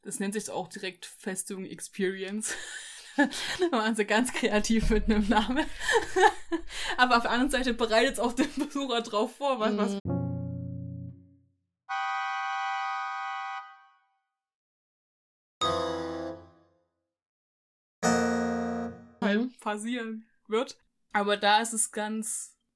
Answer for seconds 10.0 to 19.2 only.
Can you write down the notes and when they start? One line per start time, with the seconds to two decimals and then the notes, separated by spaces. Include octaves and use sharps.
10.05 F#2 B2 F3 C#4
11.90 G5 B5 C#6 D#6 F#6
15.61 F2 E3 F3 D#6
18.03 F2 A#3 D#5 F#5 A5